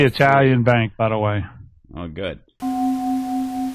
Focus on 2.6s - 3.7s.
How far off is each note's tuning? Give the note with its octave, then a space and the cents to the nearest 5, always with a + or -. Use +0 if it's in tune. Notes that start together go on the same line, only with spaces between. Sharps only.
C4 +0 F#5 +0